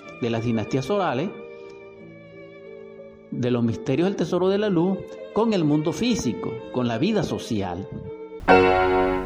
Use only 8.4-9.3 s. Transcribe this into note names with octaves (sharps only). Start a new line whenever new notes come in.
F#2 F#4 A#4 E7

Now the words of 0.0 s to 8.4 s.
de las dinastías orales, de los misterios del tesoro de la luz, con el mundo físico, con la vida social.